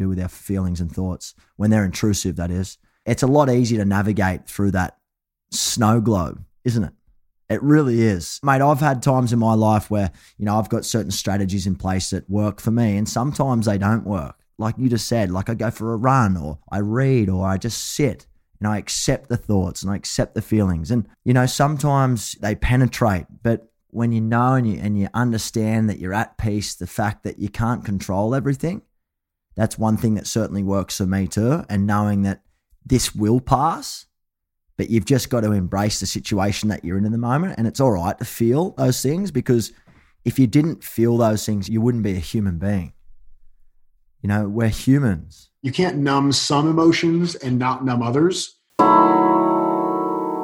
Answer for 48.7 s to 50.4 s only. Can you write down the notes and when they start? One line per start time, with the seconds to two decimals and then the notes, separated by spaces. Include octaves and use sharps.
48.79 D#3 F#3 A3 E4